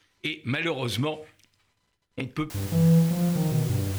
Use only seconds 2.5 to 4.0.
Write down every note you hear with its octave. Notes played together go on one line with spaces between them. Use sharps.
G2
E3
F3
D#3
B2
G2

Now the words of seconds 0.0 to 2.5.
Et malheureusement, on peut